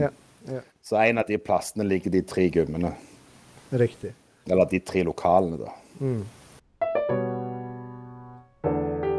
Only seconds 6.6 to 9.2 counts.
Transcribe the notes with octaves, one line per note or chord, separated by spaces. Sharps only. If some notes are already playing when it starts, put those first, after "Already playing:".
E5
D5
B2 G3 B3 C#5
E2 D3 A3 D4 A4
G4